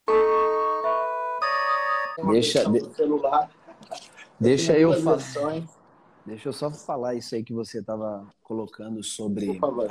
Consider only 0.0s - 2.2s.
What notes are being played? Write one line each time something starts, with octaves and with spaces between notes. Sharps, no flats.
D#4 A4 A5 C#6
B4 E5
C#5 D5 A#5 D#6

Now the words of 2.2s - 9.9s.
E uma Deixa- versão de- do celular. Deixa eu falar. Deixa eu só falar isso aí que você estava colocando sobre Por favor.